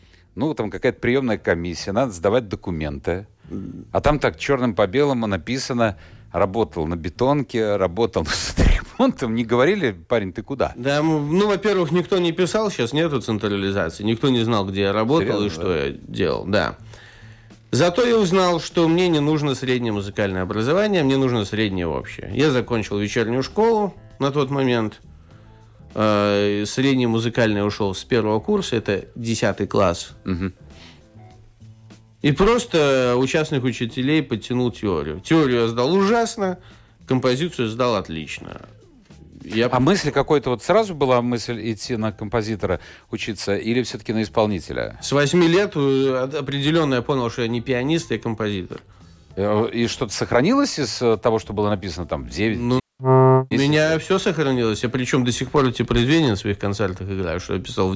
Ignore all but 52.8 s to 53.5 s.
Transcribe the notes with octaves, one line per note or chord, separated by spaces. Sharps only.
C3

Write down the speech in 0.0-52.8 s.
Ну, там какая-то приемная комиссия, надо сдавать документы. А там так черным по белому написано, работал на бетонке, работал с ремонтом. Не говорили, парень, ты куда? Да, ну, во-первых, никто не писал, сейчас нету централизации, никто не знал, где я работал Серьезно, и что я делал, да. Зато я узнал, что мне не нужно среднее музыкальное образование, мне нужно среднее общее. Я закончил вечернюю школу на тот момент. Э, Среднее музыкальное ушел с первого курса, это 10 класс. И просто у частных учителей подтянул теорию. Теорию я сдал ужасно, композицию сдал отлично. Я... А мысль какой-то вот сразу была мысль идти на композитора учиться или все-таки на исполнителя? С восьми лет э, определенно я понял, что я не пианист, я композитор. Э, И что-то сохранилось из э, того, что было написано там в 9 Ну, у